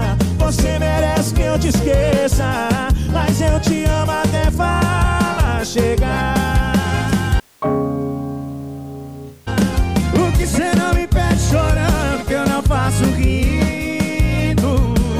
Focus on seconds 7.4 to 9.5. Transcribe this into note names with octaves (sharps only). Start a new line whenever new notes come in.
E2 C#3 G#3 D#5 G5 C#6